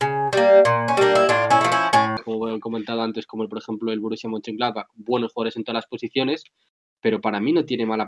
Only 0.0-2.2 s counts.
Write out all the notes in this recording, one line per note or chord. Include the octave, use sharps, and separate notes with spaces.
C#3
G3 A#3
A#2
C#4
G3 A#3 D4
E4
A2 D4 F4
C#4 E4
F3 A3
C#4 E4
A2 C#4